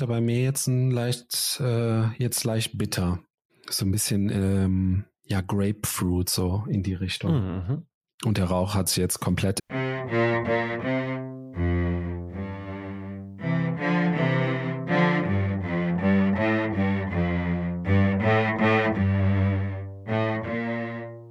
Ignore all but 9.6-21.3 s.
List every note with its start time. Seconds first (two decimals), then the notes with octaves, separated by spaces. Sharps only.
9.71 C3
10.09 A#2
10.46 A#2
10.83 C3
11.56 F2
12.31 G2
13.41 C3 E3
13.78 D3 F3
14.15 C3 E3
14.90 D3 F3
15.26 G2
15.63 F2
16.01 G2
16.38 A2
16.75 G2
17.12 F2
17.86 G2
18.22 A2
18.60 A2
18.96 G2
20.08 A2
20.44 A#2